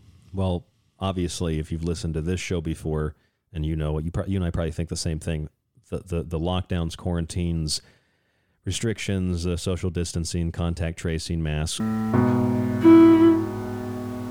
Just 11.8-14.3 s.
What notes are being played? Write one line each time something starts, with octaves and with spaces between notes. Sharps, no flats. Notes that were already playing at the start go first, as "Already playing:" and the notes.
Already playing: A2
G#2 B2
E4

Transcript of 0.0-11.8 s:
Well, obviously, if you've listened to this show before, and you know what you, pro- you and I probably think the same thing. The the, the lockdowns, quarantines, restrictions, uh, social distancing, contact tracing, masks.